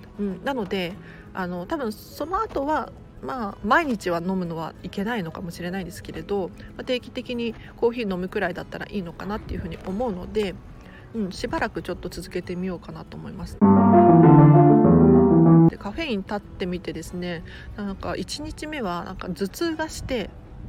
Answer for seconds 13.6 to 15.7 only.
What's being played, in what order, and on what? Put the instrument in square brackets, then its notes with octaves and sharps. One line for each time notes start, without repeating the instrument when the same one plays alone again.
[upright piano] G2
A#3
F4
E3
D3
D4
F4
A3
E2
G3
A#3
E3
E3